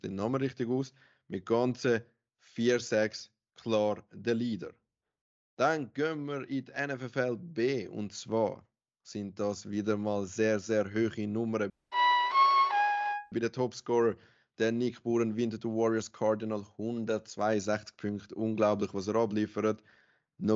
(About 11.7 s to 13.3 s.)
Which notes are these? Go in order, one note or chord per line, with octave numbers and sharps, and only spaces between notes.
B5
C#6
G#5